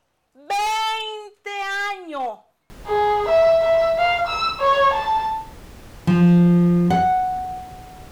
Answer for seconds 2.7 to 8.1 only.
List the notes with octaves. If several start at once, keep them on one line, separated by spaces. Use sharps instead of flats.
G#4
E5
E5
F5
E6
C#5
A5
F3
F#5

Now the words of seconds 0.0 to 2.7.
20 años